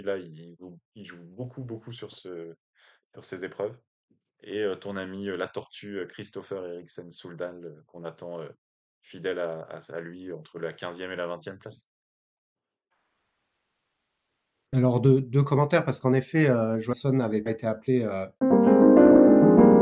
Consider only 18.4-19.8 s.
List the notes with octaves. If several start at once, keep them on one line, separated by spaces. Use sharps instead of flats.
C4
G3 A#3
G#3 C4
C4 D#4
D4 F4
C4 D#4
G#3 C4
F3 G#3
G3 A#3